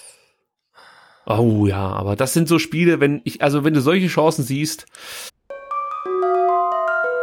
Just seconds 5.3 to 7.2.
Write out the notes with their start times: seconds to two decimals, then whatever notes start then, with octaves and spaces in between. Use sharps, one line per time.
5.50 C#5
5.71 D6
5.91 D#6
6.06 F#4
6.22 F5
6.35 D#6
6.49 C6
6.72 E5
6.88 F6
7.04 B4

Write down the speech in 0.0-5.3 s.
Oh ja, aber das sind so Spiele, wenn ich, also wenn du solche Chancen siehst,